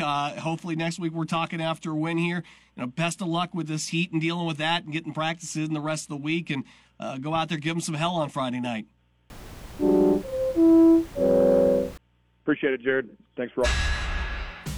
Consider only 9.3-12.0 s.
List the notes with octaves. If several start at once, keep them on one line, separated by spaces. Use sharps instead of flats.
F3 G3 G#3 D4 F#4
C5
E4
F2 G3 B4 C#5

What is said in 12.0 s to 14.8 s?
Appreciate it, Jared. Thanks for all.